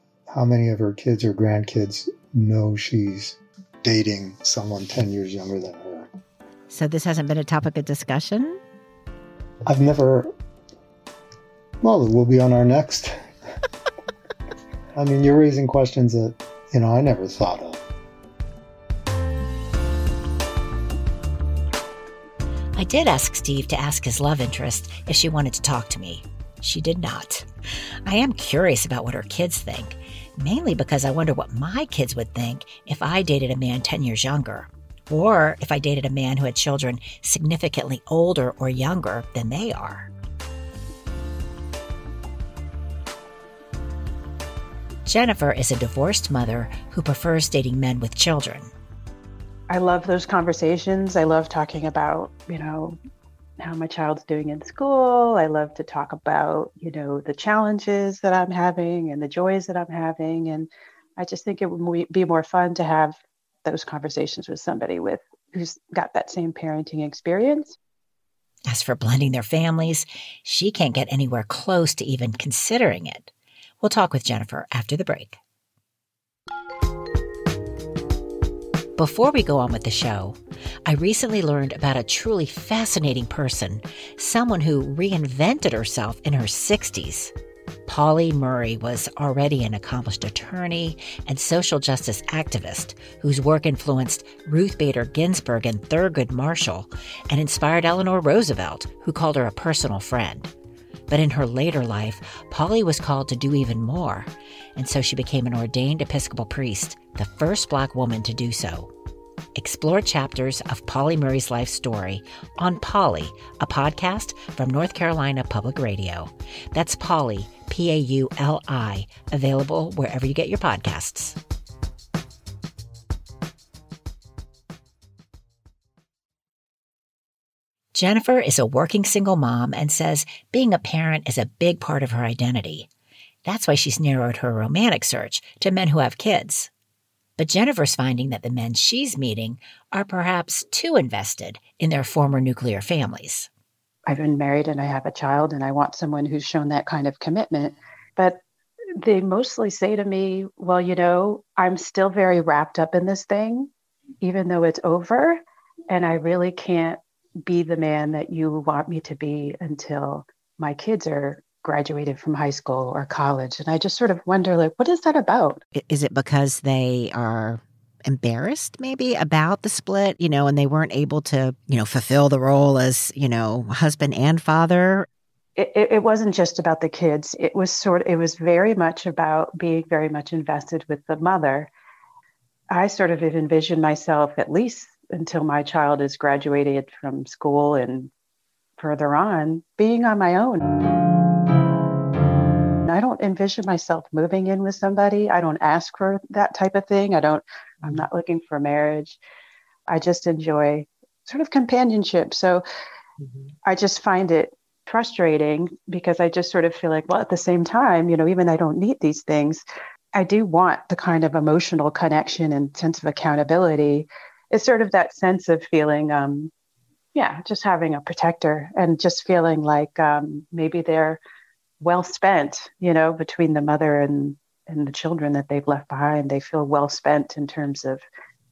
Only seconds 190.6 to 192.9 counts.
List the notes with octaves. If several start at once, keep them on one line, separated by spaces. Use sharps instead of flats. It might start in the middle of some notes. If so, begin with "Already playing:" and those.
Already playing: F#2 D3 A#3
F3 G#3 C#4
C#3 E3 G#3 C4 E4
F2 D3 G3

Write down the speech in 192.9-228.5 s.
I don't envision myself moving in with somebody. I don't ask for that type of thing. I don't, I'm not looking for marriage. I just enjoy sort of companionship. So mm-hmm. I just find it frustrating because I just sort of feel like, well, at the same time, you know, even I don't need these things, I do want the kind of emotional connection and sense of accountability. It's sort of that sense of feeling, um, yeah, just having a protector and just feeling like um, maybe they're well spent, you know, between the mother and and the children that they've left behind. They feel well spent in terms of